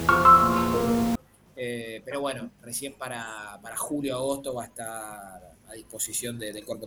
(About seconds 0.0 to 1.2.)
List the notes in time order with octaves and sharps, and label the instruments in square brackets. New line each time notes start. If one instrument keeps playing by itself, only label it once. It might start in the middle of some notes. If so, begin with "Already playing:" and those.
Already playing: [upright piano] E2
[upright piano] F3 [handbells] C#6 F6
[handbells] C6 E6
[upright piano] A#2
A#3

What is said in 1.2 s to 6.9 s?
Eh, pero bueno, recién para, para julio, agosto va a estar a disposición del cuerpo